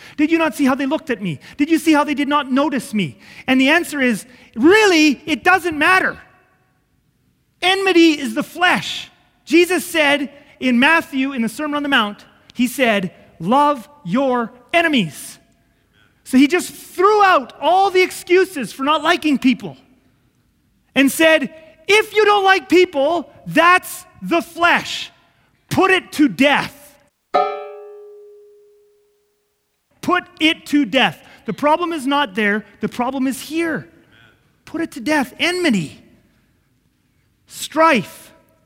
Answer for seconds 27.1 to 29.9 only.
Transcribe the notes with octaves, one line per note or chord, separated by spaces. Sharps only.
G#4 A4 D5 F#5 G5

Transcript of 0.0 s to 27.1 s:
Did you not see how they looked at me? Did you see how they did not notice me? And the answer is, really, it doesn't matter. Enmity is the flesh. Jesus said in Matthew, in the Sermon on the Mount, He said, Love your enemies. So he just threw out all the excuses for not liking people and said, If you don't like people, that's the flesh. Put it to death.